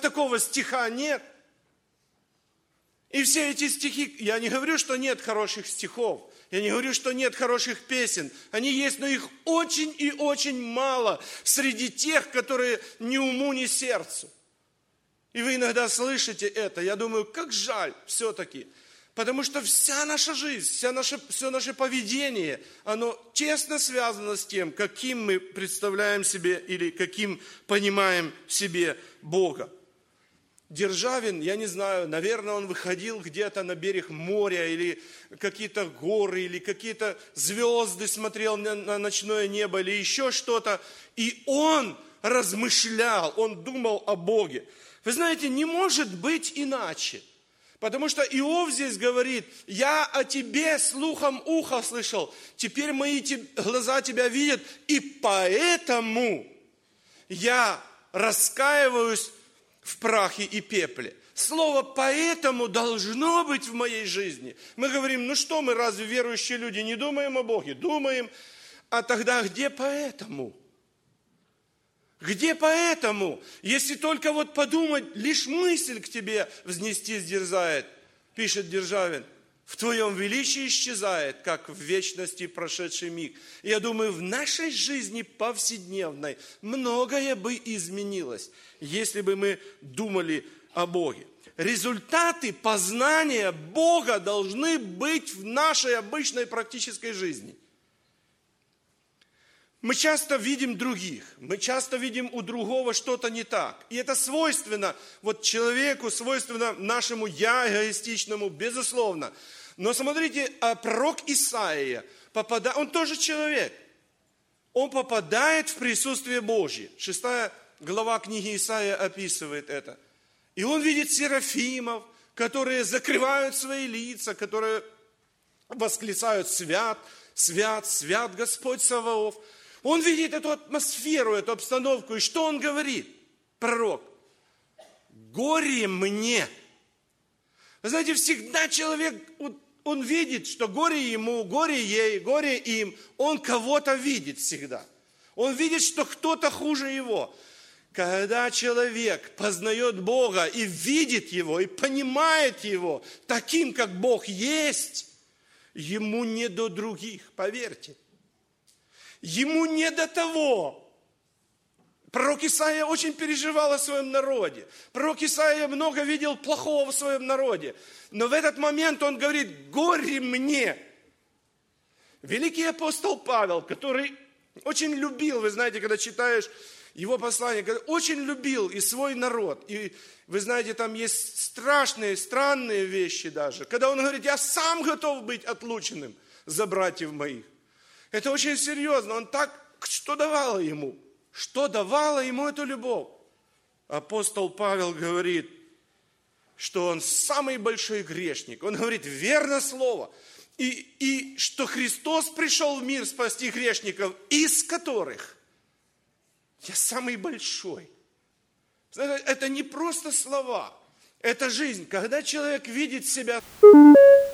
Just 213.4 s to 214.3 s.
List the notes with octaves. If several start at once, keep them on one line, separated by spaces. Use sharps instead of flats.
G#4
D4
D4
C#5